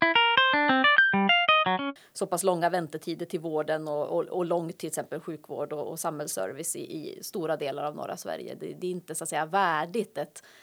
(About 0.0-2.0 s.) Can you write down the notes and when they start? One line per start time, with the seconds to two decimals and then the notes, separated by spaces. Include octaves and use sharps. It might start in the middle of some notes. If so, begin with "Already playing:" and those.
0.02 E4
0.15 A#4
0.37 C5
0.53 D4
0.69 C4
0.84 D5
0.98 G6
1.14 G3
1.29 F5
1.49 D#5
1.66 F#3
1.79 C#4